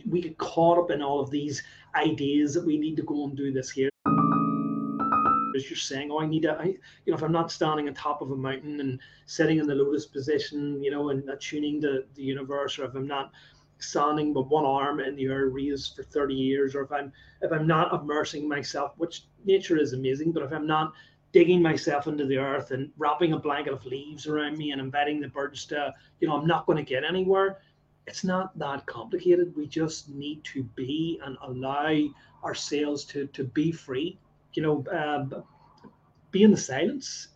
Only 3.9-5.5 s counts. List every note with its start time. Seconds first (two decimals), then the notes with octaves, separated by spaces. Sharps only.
4.05 C#3 E3 A3 D4 D#6
4.18 D6
4.32 D#6
5.00 E6
5.12 D#6
5.25 E6